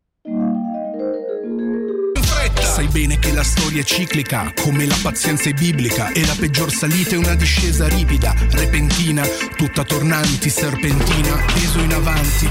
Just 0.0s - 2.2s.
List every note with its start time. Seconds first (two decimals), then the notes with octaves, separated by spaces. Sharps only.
0.25 G3 A#3 D#4 D#5
0.40 F5
0.55 G5
0.65 F5
0.74 D#5
0.85 G#3 D#4
0.94 A#4
0.99 C5
1.14 A#4
1.29 G#4
1.43 A#3 F4
1.59 G#4
1.74 A#4
1.88 G4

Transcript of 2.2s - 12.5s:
in fretta. Sai bene che la storia è ciclica, come la pazienza è biblica, e la peggior salita è una discesa ripida, repentina, tutta tornanti, serpentina, peso in avanti,